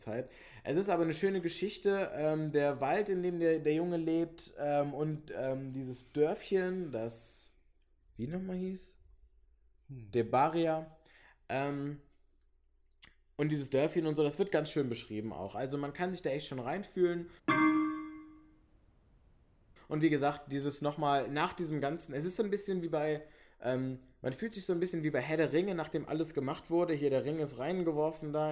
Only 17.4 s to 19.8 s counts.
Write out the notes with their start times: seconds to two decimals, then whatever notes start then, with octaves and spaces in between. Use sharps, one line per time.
17.48 D#4 C#6 D6 G6 C7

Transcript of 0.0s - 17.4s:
Zeit? Es ist aber eine schöne Geschichte. Ähm, der Wald, in dem der, der Junge lebt ähm, und ähm, dieses Dörfchen, das, wie nochmal hieß? Hm. Debaria. Ähm, und dieses Dörfchen und so, das wird ganz schön beschrieben auch. Also man kann sich da echt schon reinfühlen.